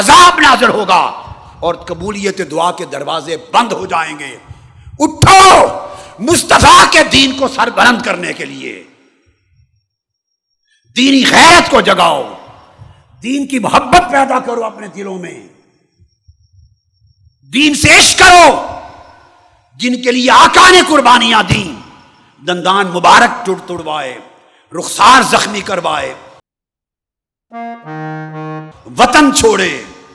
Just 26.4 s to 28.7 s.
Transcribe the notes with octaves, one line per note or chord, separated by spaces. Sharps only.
A#3
D#3
D#3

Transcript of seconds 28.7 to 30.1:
وطن چھوڑے۔